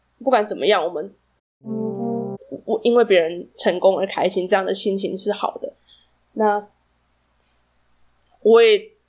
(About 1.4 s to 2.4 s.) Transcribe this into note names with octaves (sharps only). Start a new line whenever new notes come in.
C3 G3 A3
A#3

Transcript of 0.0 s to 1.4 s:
不管怎么样，我们